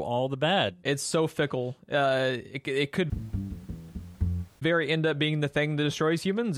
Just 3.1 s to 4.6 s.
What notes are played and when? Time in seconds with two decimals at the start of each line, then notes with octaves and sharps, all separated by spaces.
3.12 B2
3.16 A2
3.33 G2
3.50 F2
3.69 E2
3.95 F2
4.21 F2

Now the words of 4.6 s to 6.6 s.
very end up being the thing that destroys humans.